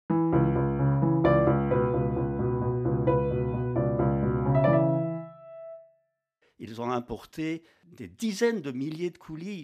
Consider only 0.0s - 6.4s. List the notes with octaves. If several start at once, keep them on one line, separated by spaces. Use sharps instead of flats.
E3
C#2
C#2
C#3
E3
C#2 D5
C#2
B2 B4
C#2
C#2
B2
B2
C#2
C#2 B4
B2
B2
C#2 D5
C#2
B2
C#3
E5
E3 D5
E5